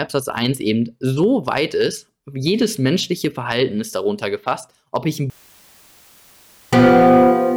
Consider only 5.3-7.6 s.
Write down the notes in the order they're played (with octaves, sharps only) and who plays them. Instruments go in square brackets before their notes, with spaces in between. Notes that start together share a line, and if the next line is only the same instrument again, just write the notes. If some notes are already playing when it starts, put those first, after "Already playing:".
[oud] F3 B3 G4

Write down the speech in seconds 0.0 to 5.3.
Absatz 1 eben so weit ist, jedes menschliche Verhalten ist darunter gefasst, ob ich einen